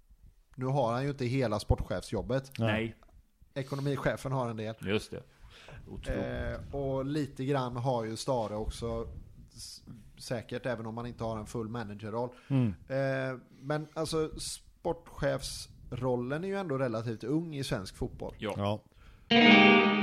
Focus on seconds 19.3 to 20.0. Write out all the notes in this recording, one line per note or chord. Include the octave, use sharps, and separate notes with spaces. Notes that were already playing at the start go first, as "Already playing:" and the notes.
G#3 A#3 B3 D#4 G4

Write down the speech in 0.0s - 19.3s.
Nu har han ju inte hela sportchefsjobbet. Nej, Ekonomichefen har en del. just det. Eh, och lite grann har ju Stare också säkert även om man inte har en full managerroll. Eh, men alltså sportchefsrollen är ju ändå relativt ung i svensk fotboll. Ja. Ja.